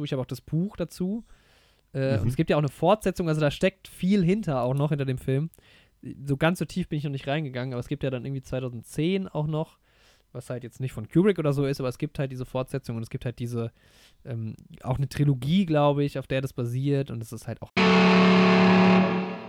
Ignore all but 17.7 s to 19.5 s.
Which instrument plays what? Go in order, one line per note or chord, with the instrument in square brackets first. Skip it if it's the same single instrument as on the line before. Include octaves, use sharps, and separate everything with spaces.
[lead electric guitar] F#3 A3